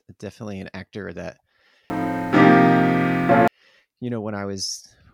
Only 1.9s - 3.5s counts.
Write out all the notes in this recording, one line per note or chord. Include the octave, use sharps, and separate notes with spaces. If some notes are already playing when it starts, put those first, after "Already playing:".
Already playing: A2 F3 A3 C4 D#4
C3 F3 A#3 D#4 G4
A#2 F3 A3 C#4 F4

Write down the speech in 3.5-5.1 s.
you know, when I was